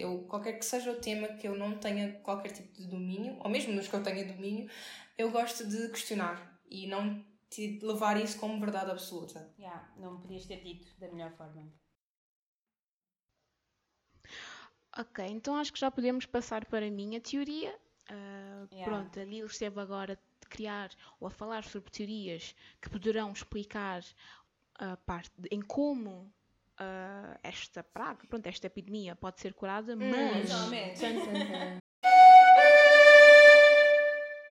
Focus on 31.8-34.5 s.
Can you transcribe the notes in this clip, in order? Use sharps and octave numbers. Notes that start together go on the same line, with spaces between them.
F#5
D5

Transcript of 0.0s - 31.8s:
Eu, qualquer que seja o tema que eu não tenha qualquer tipo de domínio, ou mesmo nos que eu tenha domínio, eu gosto de questionar e não levar isso como verdade absoluta. Yeah, não podias ter dito da melhor forma. Ok, então acho que já podemos passar para a minha teoria. Uh, yeah. Pronto, a Lil esteve agora a criar ou a falar sobre teorias que poderão explicar a parte de, em como uh, esta praga, pronto, esta epidemia pode ser curada, hum, mas.